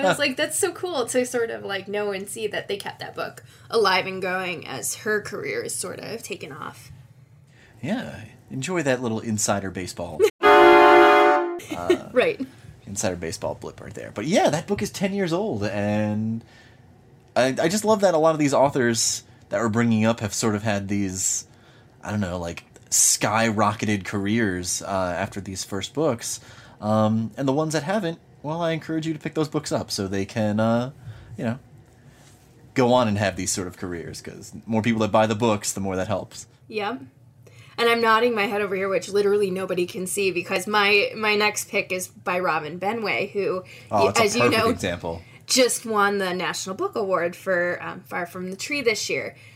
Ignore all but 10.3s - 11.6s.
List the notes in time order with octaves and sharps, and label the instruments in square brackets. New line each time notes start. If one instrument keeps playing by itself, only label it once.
[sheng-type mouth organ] D4 F#4 [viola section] F4 [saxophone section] G#4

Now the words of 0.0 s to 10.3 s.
was like, that's so cool to sort of like know and see that they kept that book alive and going as her career is sort of taken off. Yeah, enjoy that little insider baseball.